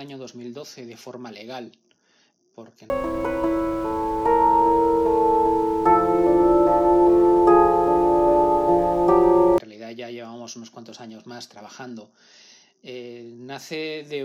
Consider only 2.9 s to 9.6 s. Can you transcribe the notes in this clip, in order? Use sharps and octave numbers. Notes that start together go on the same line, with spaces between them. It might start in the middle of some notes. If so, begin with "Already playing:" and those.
Already playing: C4 C#5
E4
B4
E4
A3
A3 A#4
E4
A3
E4
F3 A4
D4
F3
A3
F3 G#4
D4
D4
F3
F#3 G4